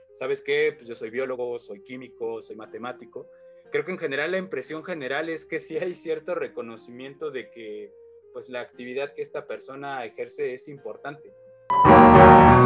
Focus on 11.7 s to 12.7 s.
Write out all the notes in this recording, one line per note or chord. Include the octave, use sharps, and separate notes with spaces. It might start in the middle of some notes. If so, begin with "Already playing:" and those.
Already playing: B5
E1 D#2 D#3 F#3 A#3
E1 D#2 D#3 F#3 A#3
B2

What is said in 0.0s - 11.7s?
¿sabes qué? Pues yo soy biólogo, soy químico, soy matemático. Creo que en general la impresión general es que sí hay cierto reconocimiento de que pues la actividad que esta persona ejerce es importante.